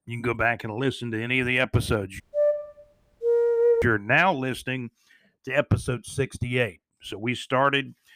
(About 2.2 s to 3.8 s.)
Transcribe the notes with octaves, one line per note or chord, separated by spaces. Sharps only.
D5
A#4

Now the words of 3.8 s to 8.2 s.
You're now listening to episode 68. So we started